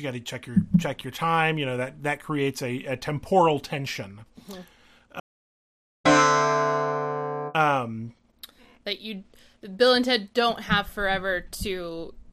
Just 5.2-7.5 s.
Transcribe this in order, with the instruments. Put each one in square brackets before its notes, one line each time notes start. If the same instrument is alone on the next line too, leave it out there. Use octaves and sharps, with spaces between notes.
[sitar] D3 C4 E5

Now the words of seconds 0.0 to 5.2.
You got to check your check your time. You know that that creates a, a temporal tension. Mm-hmm.